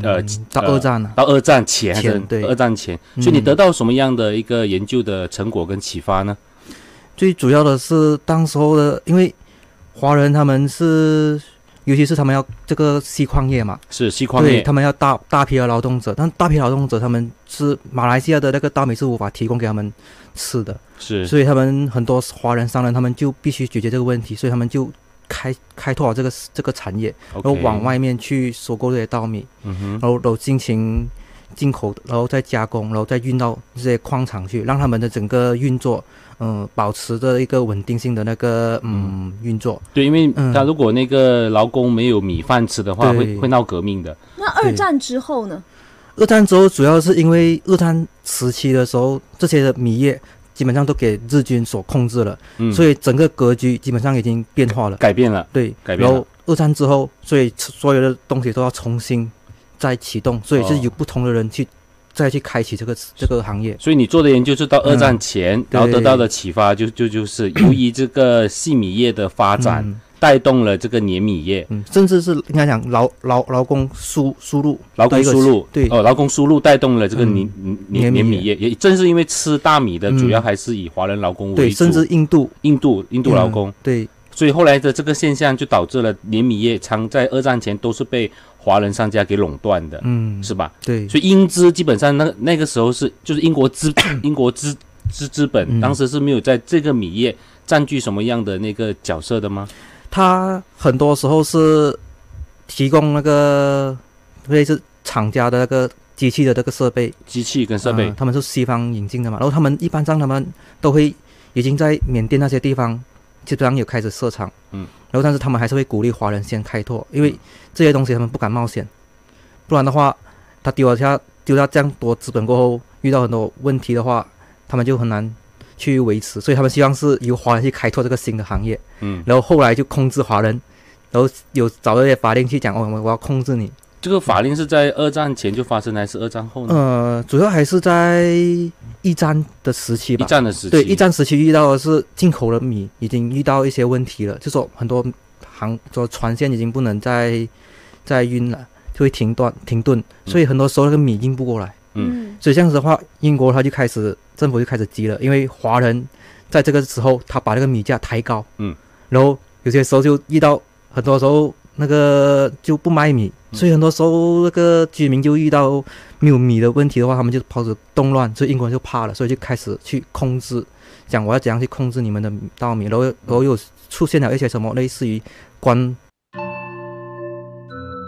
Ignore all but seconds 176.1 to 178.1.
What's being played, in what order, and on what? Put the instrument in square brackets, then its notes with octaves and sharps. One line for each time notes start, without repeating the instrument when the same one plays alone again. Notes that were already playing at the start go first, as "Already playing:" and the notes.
[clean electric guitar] B1 F#2 A5 [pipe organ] F4 D5
[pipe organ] F2 B4 E6